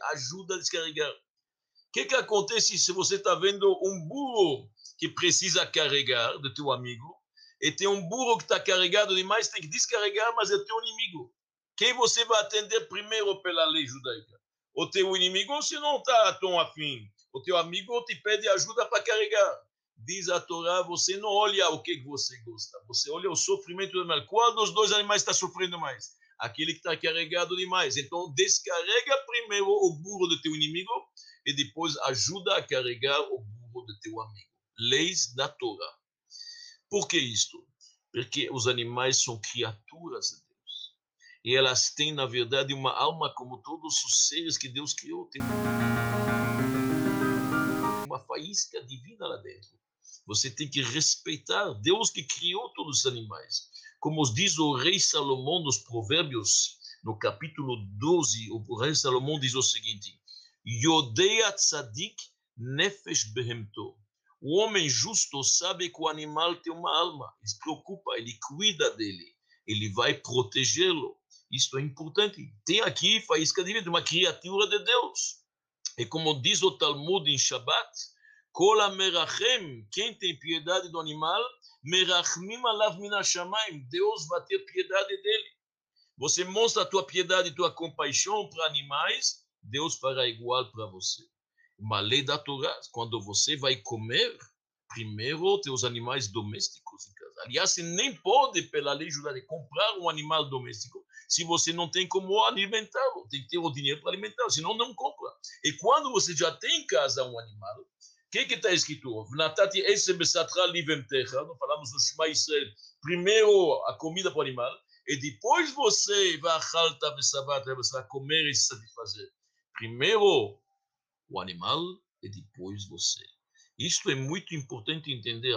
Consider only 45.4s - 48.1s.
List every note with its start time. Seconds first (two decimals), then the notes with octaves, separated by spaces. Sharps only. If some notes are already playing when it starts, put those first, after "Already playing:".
Already playing: F2 A#2
45.49 G#3
45.65 A#2
45.80 A#2
45.96 A#2
46.12 G#3
46.28 A#2
46.43 A#2
46.58 C3
46.74 C3
46.90 D#3
47.06 G3
47.21 C3 D#6 G6
47.36 G3
47.52 D#3 D6 F6
47.68 G3
47.83 G#3 A#5 D6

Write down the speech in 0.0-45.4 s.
Ajuda a descarregar. O que, que acontece se você está vendo um burro que precisa carregar do teu amigo, e tem um burro que está carregado demais, tem que descarregar, mas é teu inimigo. Quem você vai atender primeiro pela lei judaica? O teu inimigo se não está tão afim? O teu amigo te pede ajuda para carregar. Diz a Torá, você não olha o que você gosta, você olha o sofrimento do animal. Qual dos dois animais está sofrendo mais? Aquele que está carregado demais. Então, descarrega primeiro o burro do teu inimigo e depois ajuda a carregar o burro do teu amigo leis da Torá. Por que isto? Porque os animais são criaturas de Deus. E elas têm, na verdade, uma alma como todos os seres que Deus criou, tem